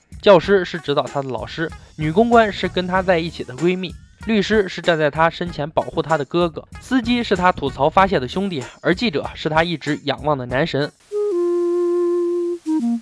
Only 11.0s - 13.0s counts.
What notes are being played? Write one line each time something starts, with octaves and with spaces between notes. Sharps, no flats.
G#4
F4
D#4
A#3